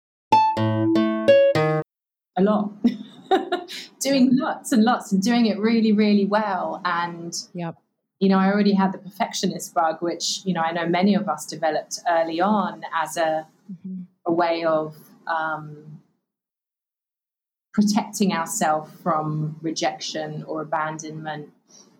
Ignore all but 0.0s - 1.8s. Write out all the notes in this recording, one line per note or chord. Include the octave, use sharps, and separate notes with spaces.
A5
A2
A3
C#5
D#3